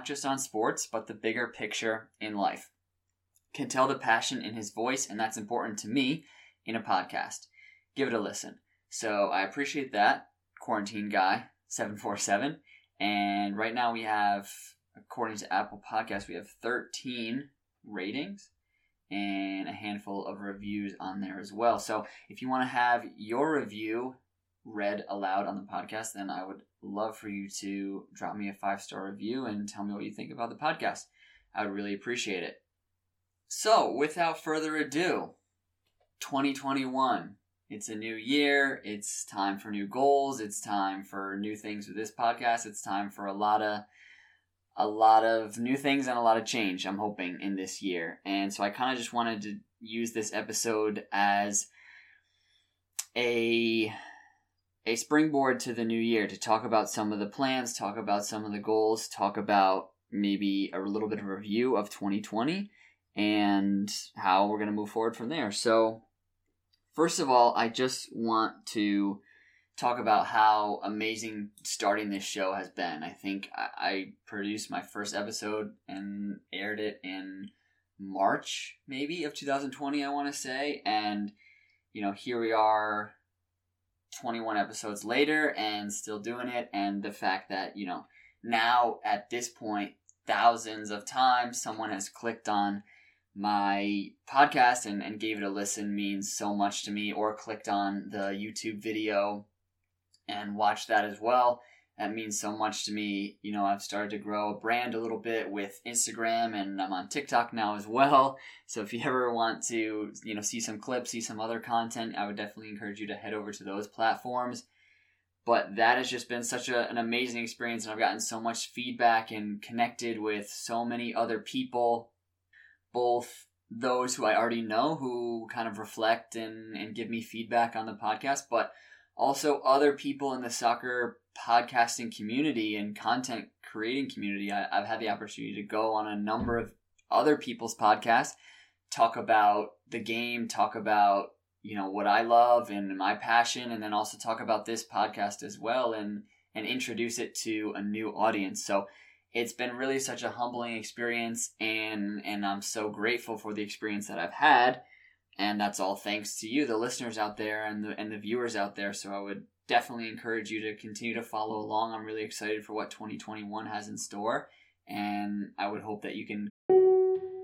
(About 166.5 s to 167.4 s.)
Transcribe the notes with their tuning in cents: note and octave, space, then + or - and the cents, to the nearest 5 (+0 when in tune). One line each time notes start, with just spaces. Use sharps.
F#4 +25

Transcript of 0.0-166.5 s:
just on sports but the bigger picture in life. Can tell the passion in his voice, and that's important to me in a podcast. Give it a listen." So I appreciate that, Quarantine Guy seven four seven, and right now we have, according to Apple Podcasts, we have thirteen ratings and a handful of reviews on there as well. So if you want to have your review read aloud on the podcast, then I would love for you to drop me a five star review and tell me what you think about the podcast. I would really appreciate it. So without further ado, 2021. It's a new year. It's time for new goals. It's time for new things with this podcast. It's time for a lot of a lot of new things and a lot of change, I'm hoping, in this year. And so I kind of just wanted to use this episode as a a springboard to the new year to talk about some of the plans, talk about some of the goals, talk about maybe a little bit of review of 2020 and how we're going to move forward from there. So, first of all, I just want to talk about how amazing starting this show has been. I think I, I produced my first episode and aired it in March, maybe, of 2020, I want to say. And, you know, here we are 21 episodes later and still doing it. And the fact that, you know, now at this point, thousands of times someone has clicked on my podcast and, and gave it a listen means so much to me, or clicked on the YouTube video and watched that as well. That means so much to me. You know, I've started to grow a brand a little bit with Instagram and I'm on TikTok now as well. So if you ever want to, you know, see some clips, see some other content, I would definitely encourage you to head over to those platforms. But that has just been such a, an amazing experience and I've gotten so much feedback and connected with so many other people, both those who I already know who kind of reflect and, and give me feedback on the podcast, but also other people in the soccer podcasting community and content creating community. I, have had the opportunity to go on a number of other people's podcasts, talk about the game, talk about you know what I love and my passion, and then also talk about this podcast as well, and and introduce it to a new audience. So it's been really such a humbling experience, and and I'm so grateful for the experience that I've had and that's all thanks to you, the listeners out there and the and the viewers out there. So I would definitely encourage you to continue to follow along. I'm really excited for what 2021 has in store, and I would hope that you can